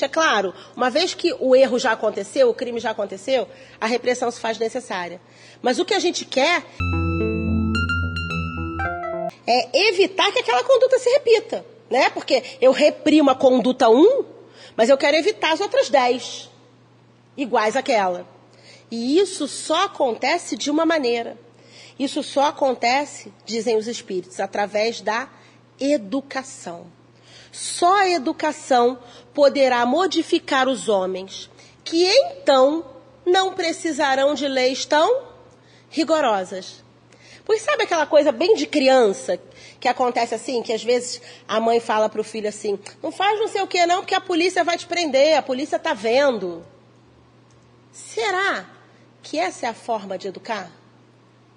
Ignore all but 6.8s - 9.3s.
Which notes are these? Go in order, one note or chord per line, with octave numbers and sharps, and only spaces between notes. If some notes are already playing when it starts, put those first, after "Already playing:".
Already playing: F2 E6
E3
A3
F2
E2 F6
F6
E2
F6
E2 E6
E3
G5
F3 F5
E5
F3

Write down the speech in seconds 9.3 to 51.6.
é evitar que aquela conduta se repita. Né? Porque eu reprimo a conduta 1, mas eu quero evitar as outras 10 iguais àquela. E isso só acontece de uma maneira. Isso só acontece, dizem os espíritos, através da educação. Só a educação poderá modificar os homens, que então não precisarão de leis tão rigorosas. Pois sabe aquela coisa bem de criança que acontece assim, que às vezes a mãe fala para o filho assim: não faz não sei o que não, porque a polícia vai te prender, a polícia está vendo. Será que essa é a forma de educar?